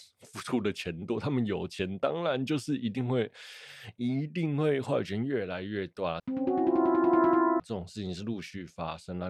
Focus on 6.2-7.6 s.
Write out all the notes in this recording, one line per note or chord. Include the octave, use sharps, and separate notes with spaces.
C4
C#4
F#4
E4
F4
E4
F4
E4
F4
E4
F4
E4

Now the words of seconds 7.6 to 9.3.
这种事情是陆续发生啊。